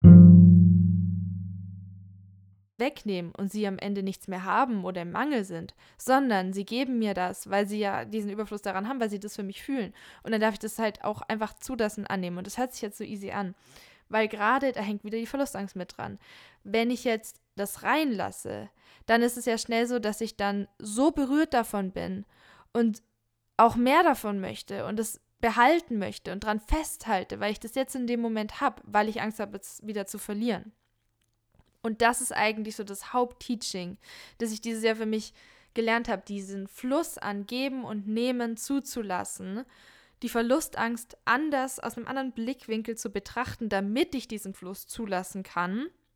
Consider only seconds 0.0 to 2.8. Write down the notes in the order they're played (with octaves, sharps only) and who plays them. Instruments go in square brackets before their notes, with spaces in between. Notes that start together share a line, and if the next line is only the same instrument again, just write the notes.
[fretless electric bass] G2 F3